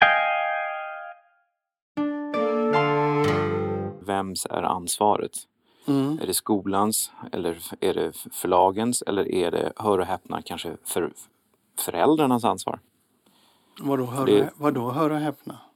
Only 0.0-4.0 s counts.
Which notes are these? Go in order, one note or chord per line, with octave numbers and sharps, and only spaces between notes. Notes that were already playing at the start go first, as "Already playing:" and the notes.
D#5 F5 G5 G#5
D4
A#3 A4 D5
D3 F5 A5 C6
G2 F3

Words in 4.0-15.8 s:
vems är ansvaret? Mm. Är det skolans eller är det förlagens eller är det, hör och häpna, kanske för föräldrarnas ansvar? Vadå hör, det, vadå hör och häpna?